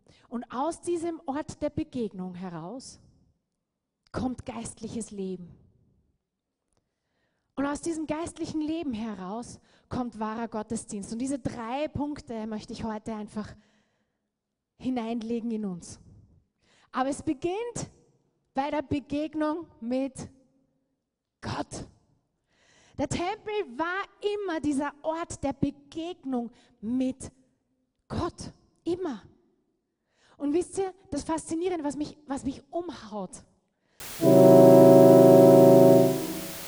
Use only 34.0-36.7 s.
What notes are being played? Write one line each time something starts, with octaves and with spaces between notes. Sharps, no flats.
C3 D#3 F#3 E4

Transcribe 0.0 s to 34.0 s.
Und aus diesem Ort der Begegnung heraus kommt geistliches Leben. Und aus diesem geistlichen Leben heraus kommt wahrer Gottesdienst. Und diese drei Punkte möchte ich heute einfach hineinlegen in uns. Aber es beginnt bei der Begegnung mit Gott. Der Tempel war immer dieser Ort der Begegnung mit Gott. Immer. Und wisst ihr, das Faszinierende, was mich, was mich umhaut,